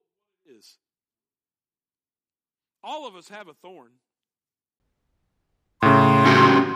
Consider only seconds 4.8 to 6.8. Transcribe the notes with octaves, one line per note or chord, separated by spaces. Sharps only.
A2 C#3 C6
C#4 F#4 G4